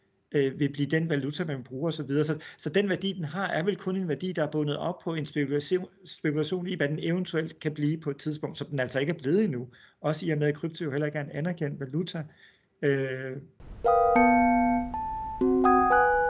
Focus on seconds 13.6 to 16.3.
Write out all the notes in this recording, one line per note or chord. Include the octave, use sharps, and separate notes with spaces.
A#4 B4 F5 G5 D#6
B3 F5 A5 G6 C#7
A5
C4 F#4
F#5 G5 D#6 G#6
B4 G#5 F#6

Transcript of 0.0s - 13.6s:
øh, vil blive den valuta, man bruger osv. Så, så, så den værdi, den har, er vel kun en værdi, der er bundet op på en spekulation, spekulation i, hvad den eventuelt kan blive på et tidspunkt, som den altså ikke er blevet endnu. Også i og med, at krypto jo heller ikke er en anerkendt valuta. Øh,